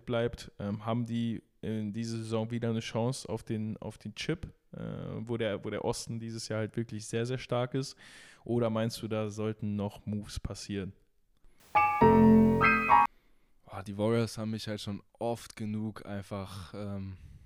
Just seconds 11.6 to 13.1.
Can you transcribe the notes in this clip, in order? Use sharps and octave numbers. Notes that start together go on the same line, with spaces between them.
G#5 D6 C#7 E7
F1 A3 A#5
D#6 E6 G6 B6 C7 D#7
G#5 A#5 B5 C#6 D6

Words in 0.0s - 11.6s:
bleibt, ähm, haben die in dieser Saison wieder eine Chance auf den, auf den Chip, äh, wo, der, wo der Osten dieses Jahr halt wirklich sehr, sehr stark ist? Oder meinst du, da sollten noch Moves passieren?